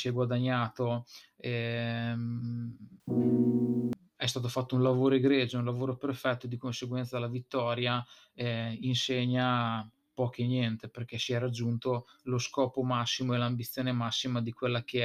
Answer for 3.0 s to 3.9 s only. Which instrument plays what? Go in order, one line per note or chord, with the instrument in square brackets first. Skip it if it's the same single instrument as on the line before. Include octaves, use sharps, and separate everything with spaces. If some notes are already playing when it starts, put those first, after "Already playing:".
[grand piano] B2 A#3 D#4 F#4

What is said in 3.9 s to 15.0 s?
è stato fatto un lavoro egregio, un lavoro perfetto e di conseguenza la vittoria eh, insegna poco niente perché si è raggiunto lo scopo massimo e l'ambizione massima di quella che